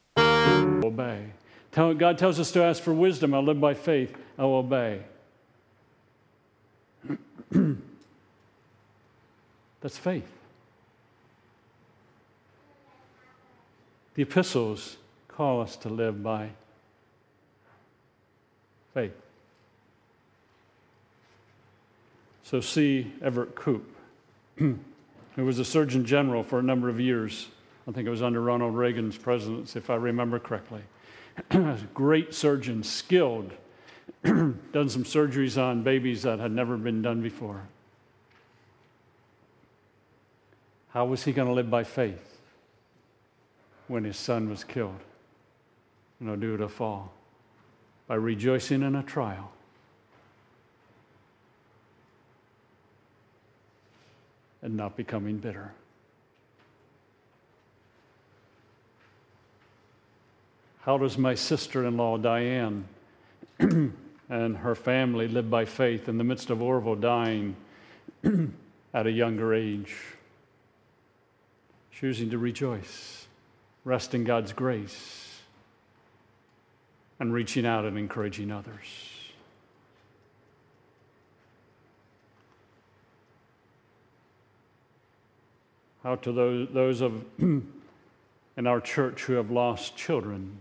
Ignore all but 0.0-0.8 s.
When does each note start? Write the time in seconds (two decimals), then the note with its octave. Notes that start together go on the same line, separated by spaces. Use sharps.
0.16 D#2 A#3
0.45 D3 F#3